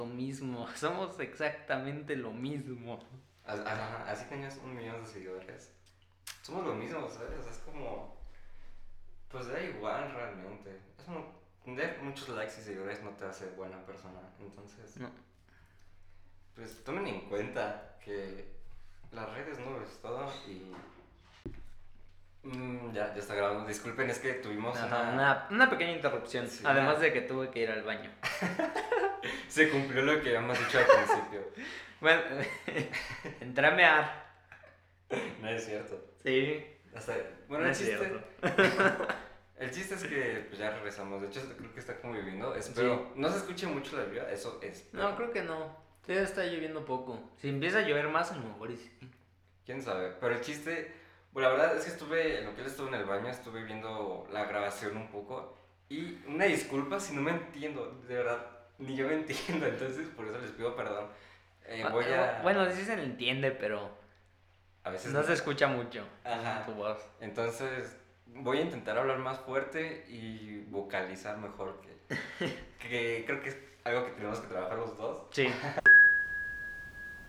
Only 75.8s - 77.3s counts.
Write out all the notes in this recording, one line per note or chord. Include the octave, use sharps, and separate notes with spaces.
G#6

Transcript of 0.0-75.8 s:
mismo, somos exactamente lo mismo. Ajá, así tenías un millón de seguidores. Somos lo mismo, ¿sabes? Es como, pues da igual realmente. Es como, tener muchos likes y seguidores no te hace buena persona, entonces... No. Pues tomen en cuenta que las redes no es todo y Mm, ya, ya está grabando. Disculpen, es que tuvimos una... una... pequeña interrupción. además de que tuve que ir al baño. Se cumplió lo que habíamos dicho al principio. bueno, entré a mear. No es cierto. Sí. Bueno, el chiste. El chiste es que pues, ya regresamos. De hecho, creo que está como lloviendo. Espero. No se escuche mucho la lluvia, eso es. No, creo que no. Ya está lloviendo poco. Si empieza a llover más, a lo mejor sí. Quién sabe. Pero el chiste bueno, la verdad es que estuve, en lo que él estuvo en el baño, estuve viendo la grabación un poco. Y una disculpa si no me entiendo, de verdad, ni yo me entiendo, entonces por eso les pido perdón. Eh, voy a... Bueno, sí se le entiende, pero a veces no, se escucha mucho Ajá. tu voz. Entonces voy a intentar hablar más fuerte y vocalizar mejor, que, que creo que algo que tenemos que trabajar los dos. Sí.